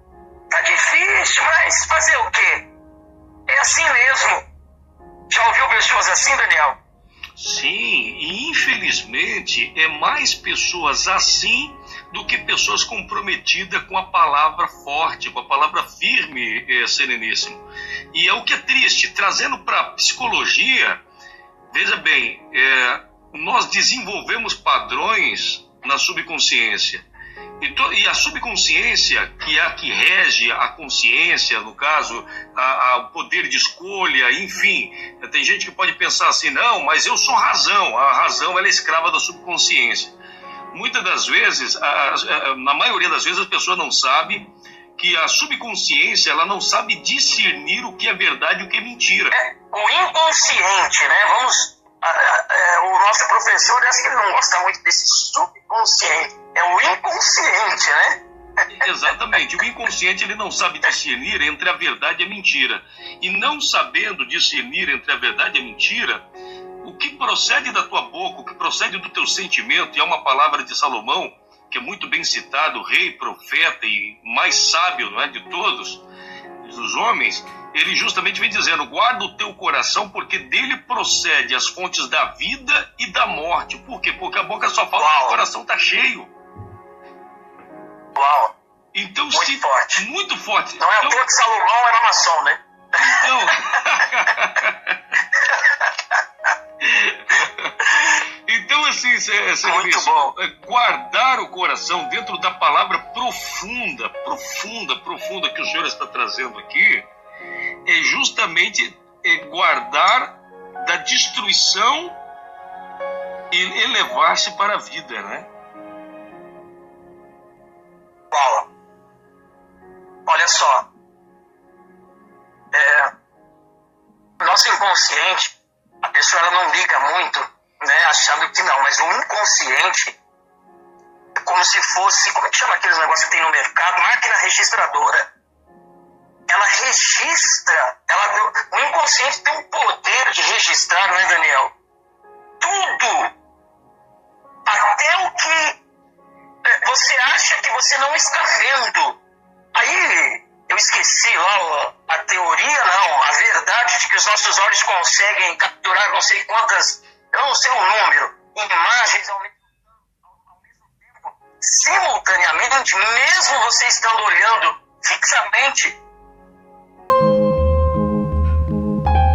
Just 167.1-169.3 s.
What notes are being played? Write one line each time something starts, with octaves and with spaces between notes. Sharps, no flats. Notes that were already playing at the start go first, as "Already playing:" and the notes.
Already playing: C5 C6
D#3 G#3
D#2
D#3 G#3
D#2
D#3 G#3
D#2 G#5
G5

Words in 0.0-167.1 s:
Tá difícil, mas fazer o quê? É assim mesmo. Já ouviu pessoas assim, Daniel? Sim, e infelizmente é mais pessoas assim do que pessoas comprometidas com a palavra forte, com a palavra firme, é, Sereníssimo. E é o que é triste, trazendo para a psicologia, veja bem, é, nós desenvolvemos padrões na subconsciência. E a subconsciência, que é a que rege a consciência, no caso, o poder de escolha, enfim, tem gente que pode pensar assim, não, mas eu sou razão, a razão ela é escrava da subconsciência. Muitas das vezes, a, a, na maioria das vezes, a pessoa não sabe que a subconsciência ela não sabe discernir o que é verdade e o que é mentira. É, o inconsciente, né? Vamos é, o nosso professor, acho que ele não gosta muito desse subconsciente. É o inconsciente, né? Exatamente. O inconsciente ele não sabe discernir entre a verdade e a mentira. E não sabendo discernir entre a verdade e a mentira, o que procede da tua boca, o que procede do teu sentimento, e é uma palavra de Salomão, que é muito bem citado, rei, profeta e mais sábio não é, de todos os homens, ele justamente vem dizendo: guarda o teu coração, porque dele procede as fontes da vida e da morte. Por quê? Porque a boca só fala que o coração está cheio. Uau! Então, muito se, forte. Muito forte. Não é então, à que Salomão era maçom, né? Então. então, assim, Muito é, guardar o coração dentro da palavra profunda, profunda, profunda que o Senhor está trazendo aqui é justamente é guardar da destruição e elevar-se para a vida, né? Paulo, olha só, é, nosso inconsciente, a pessoa não liga muito, né, achando que não, mas o inconsciente é como se fosse, como é que chama aqueles negócios que tem no mercado? Máquina registradora ela registra, ela, o inconsciente tem um poder de registrar, não é, Daniel? Tudo. Até o que é, você acha que você não está vendo. Aí eu esqueci lá a teoria, não, a verdade de que os nossos olhos conseguem capturar não sei quantas, eu não sei o número, imagens ao mesmo, tempo, simultaneamente, mesmo você estando olhando fixamente